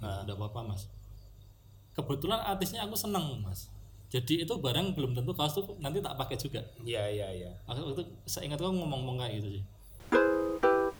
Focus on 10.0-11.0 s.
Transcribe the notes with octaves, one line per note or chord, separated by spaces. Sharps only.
E4 G#4 B4 C5
E4 G4 B4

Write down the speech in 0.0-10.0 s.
Enggak apa-apa mas. Kebetulan artisnya aku seneng mas jadi itu barang belum tentu kaos tuh nanti tak pakai juga. Iya, iya, iya. aku itu saya ingat aku ngomong-ngomong kayak gitu sih.